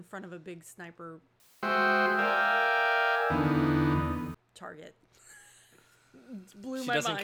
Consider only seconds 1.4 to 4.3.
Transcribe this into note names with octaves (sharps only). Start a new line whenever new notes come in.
G#3 F#4 C5 E5 G5
A#4 D5 E5 F5 G5 G#5
E2 D3 B3 D#4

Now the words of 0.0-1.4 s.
front of a big sniper